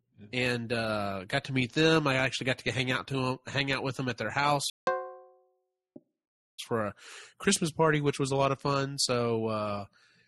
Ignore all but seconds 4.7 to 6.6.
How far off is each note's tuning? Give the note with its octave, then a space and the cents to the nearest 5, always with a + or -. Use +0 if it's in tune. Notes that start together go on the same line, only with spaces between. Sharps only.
F#4 +0 C5 +0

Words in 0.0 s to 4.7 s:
Yeah. and uh, got to meet them. I actually got to hang out to 'em- hang out with them at their house